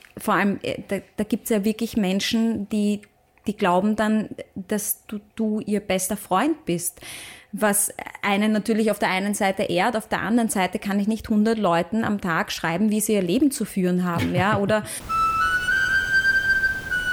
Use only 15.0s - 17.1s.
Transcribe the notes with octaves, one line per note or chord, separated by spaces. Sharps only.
E6
F#6
F#6
G6
F#6